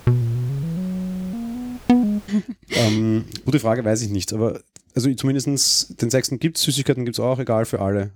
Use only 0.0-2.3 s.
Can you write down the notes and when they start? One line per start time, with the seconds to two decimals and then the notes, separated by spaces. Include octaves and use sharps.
0.07 B2
0.21 A#2
0.35 B2
0.49 C#3
0.63 E3
0.77 F#3
1.33 A#3
1.54 B3
1.90 B3
2.03 G#3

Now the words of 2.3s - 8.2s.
ähm, gute Frage, weiß ich nicht. Aber also zumindest den sechsten gibt es, Süßigkeiten gibt es auch, egal für alle.